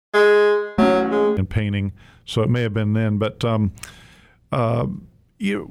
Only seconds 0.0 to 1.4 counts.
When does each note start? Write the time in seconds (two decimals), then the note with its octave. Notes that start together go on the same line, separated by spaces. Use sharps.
0.14 G#3
0.78 F#3 A3 C#4
1.11 G#3